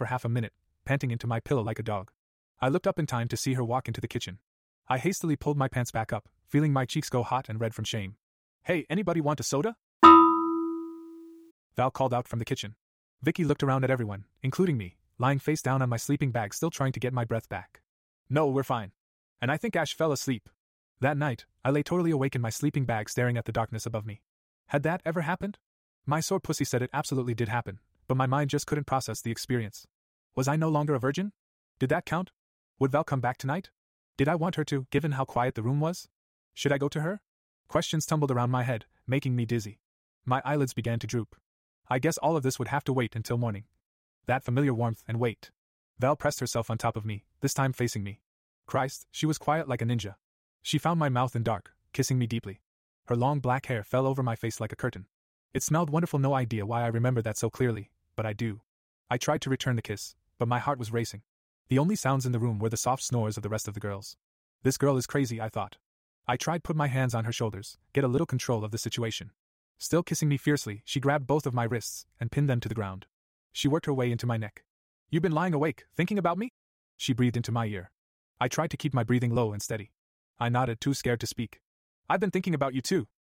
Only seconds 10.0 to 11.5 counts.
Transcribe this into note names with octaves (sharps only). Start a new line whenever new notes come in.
E4 B5 D#6 E6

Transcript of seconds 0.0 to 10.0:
for half a minute, panting into my pillow like a dog. I looked up in time to see her walk into the kitchen. I hastily pulled my pants back up, feeling my cheeks go hot and red from shame. Hey, anybody want a soda?